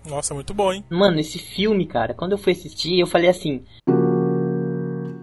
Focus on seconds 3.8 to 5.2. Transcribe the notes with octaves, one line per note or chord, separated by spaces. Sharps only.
C#3 F3 A#3 F#4 G4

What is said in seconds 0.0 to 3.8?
Nossa, muito bom, hein? Mano, esse filme, cara, quando eu fui assistir, eu falei assim: